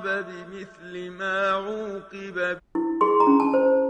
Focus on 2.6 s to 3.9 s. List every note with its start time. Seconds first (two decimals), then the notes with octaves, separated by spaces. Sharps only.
2.75 E4
3.01 G#4 C6
3.20 A#5
3.27 C#4
3.40 A5
3.54 C5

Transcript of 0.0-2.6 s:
بمثل ما عوقب